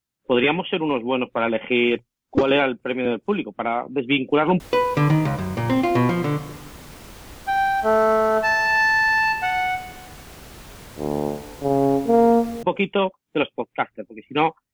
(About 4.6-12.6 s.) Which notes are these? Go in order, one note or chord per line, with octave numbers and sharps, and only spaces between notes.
B4
D3
D#3
C#2
F#2
A#2
C4
F4
B2
F3
D3
G5
A3
A5
F#5
D2
C#3
A#3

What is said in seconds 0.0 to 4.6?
podríamos ser unos buenos para elegir cuál era el premio del público, para desvincularlo un